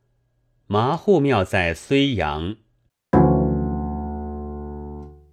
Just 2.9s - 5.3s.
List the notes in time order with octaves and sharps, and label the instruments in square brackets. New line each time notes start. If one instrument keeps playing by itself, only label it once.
[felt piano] D2 [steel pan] E3 F3 C#4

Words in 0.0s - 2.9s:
麻户庙在睢阳，